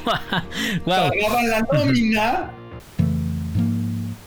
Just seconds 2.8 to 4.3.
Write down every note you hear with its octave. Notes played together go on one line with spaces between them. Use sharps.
F2 C#3 E3 A3
G#2 F3 A#3